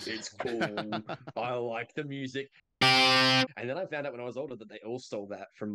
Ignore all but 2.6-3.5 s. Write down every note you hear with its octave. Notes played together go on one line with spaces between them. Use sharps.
C4 G4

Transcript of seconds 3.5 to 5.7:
And then I found out when I was older that they all stole that from